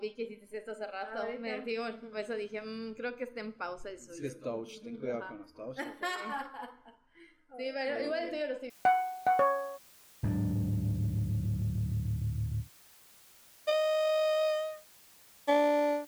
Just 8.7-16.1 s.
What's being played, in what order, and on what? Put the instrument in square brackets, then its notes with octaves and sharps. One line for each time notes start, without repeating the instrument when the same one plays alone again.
[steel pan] F#5
F#5
C#5
[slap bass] D1 G#2 F#3 D4
[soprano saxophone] D#5
D4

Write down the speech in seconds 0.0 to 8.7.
vi que hiciste esto hace rato, Ahorita. me digo, por eso dije, "Mm, creo que está en pausa el suyo. que es touch, ten cuidado con los touch. Sí, pero igual el tuyo lo estoy